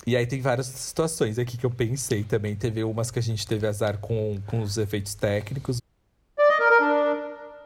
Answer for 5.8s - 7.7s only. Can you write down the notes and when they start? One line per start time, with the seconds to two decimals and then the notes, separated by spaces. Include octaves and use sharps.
6.39 D5
6.49 D#5
6.59 A#4
6.70 A#4
6.80 D4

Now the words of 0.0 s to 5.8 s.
E aí tem várias situações aqui que eu pensei também. Teve umas que a gente teve azar com, com os efeitos técnicos.